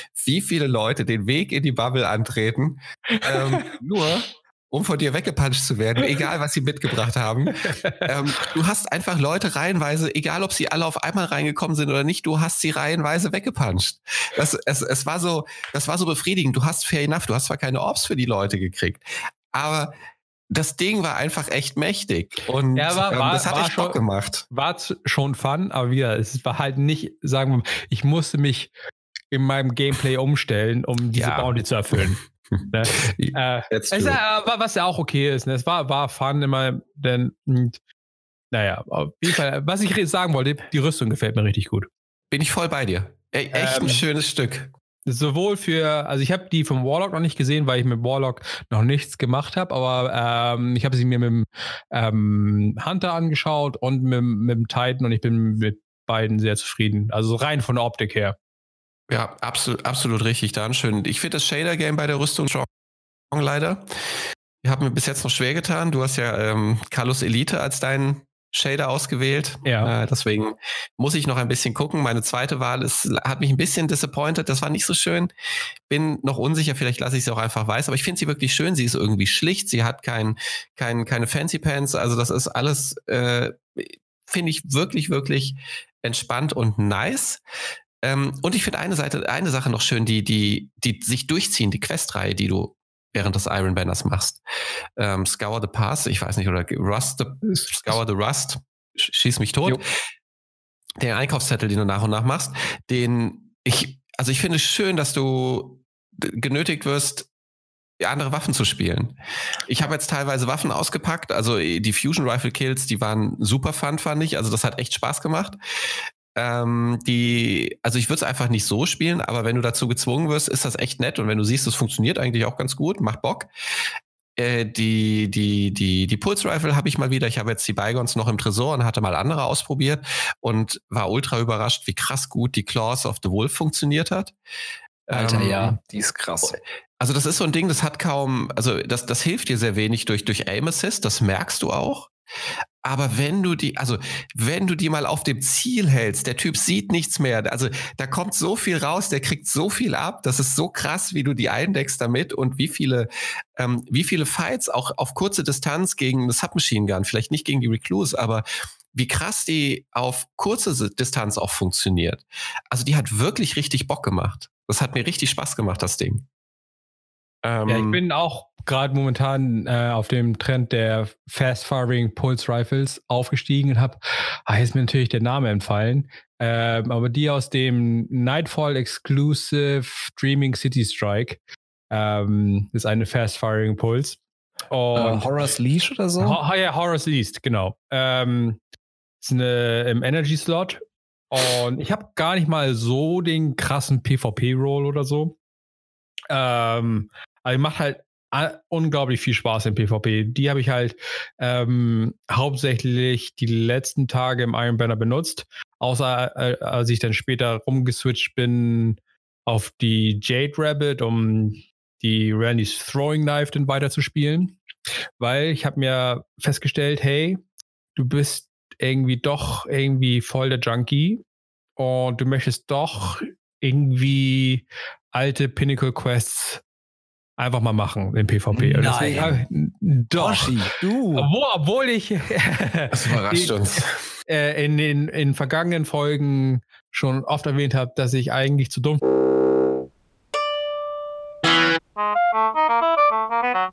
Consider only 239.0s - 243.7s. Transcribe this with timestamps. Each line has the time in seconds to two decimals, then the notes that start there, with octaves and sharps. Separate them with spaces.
239.03 C2
240.34 D5
241.44 E3 B3 C#4 G#5
241.98 G#3
242.15 F5
242.33 A3
242.55 D#4
242.69 A#3
242.82 E4
242.97 D5
243.11 A3
243.30 A#3
243.43 B3
243.54 F#3